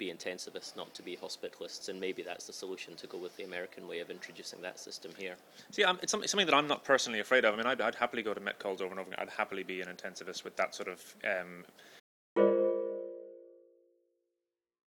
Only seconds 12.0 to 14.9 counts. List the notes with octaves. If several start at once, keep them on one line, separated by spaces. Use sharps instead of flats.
F4 G#4 A#4 C5 D5 D#5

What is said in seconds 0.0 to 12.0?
be intensivists, not to be hospitalists, and maybe that's the solution to go with the American way of introducing that system here. See, um, it's something, something that I'm not personally afraid of. I mean, I'd, I'd happily go to Met calls over and over again. I'd happily be an intensivist with that sort of um,